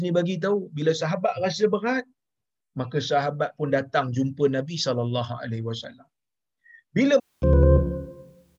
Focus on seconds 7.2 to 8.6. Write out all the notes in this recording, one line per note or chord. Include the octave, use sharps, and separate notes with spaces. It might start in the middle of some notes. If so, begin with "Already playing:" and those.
D2 C#3 F3 C5
B4
C5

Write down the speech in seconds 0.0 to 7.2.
ni bagi tahu bila sahabat rasa berat maka sahabat pun datang jumpa Nabi sallallahu alaihi wasallam. Bila